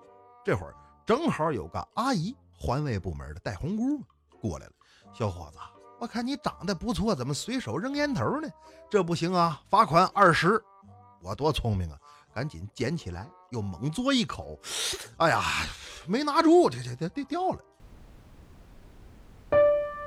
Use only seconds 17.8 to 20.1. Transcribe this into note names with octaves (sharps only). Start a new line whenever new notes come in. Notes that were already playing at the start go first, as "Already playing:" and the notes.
D5